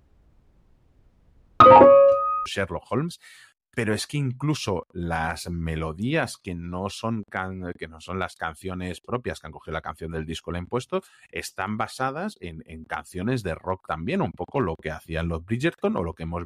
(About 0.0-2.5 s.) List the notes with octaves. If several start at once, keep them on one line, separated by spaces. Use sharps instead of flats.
D#6
C5
A#5
G#5
C#5